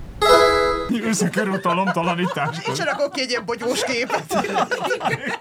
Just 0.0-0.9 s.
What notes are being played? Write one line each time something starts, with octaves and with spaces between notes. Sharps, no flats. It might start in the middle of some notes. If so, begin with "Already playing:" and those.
E4 G#4 B4 E5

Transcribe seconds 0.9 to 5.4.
Összekörútalomtalanítás. Én sem rakok ki egy ilyen bogyós képet.